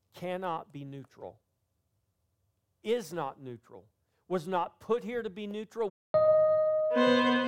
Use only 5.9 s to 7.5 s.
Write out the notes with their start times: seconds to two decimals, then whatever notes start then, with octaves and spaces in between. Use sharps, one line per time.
6.14 D#5
6.92 B3 C5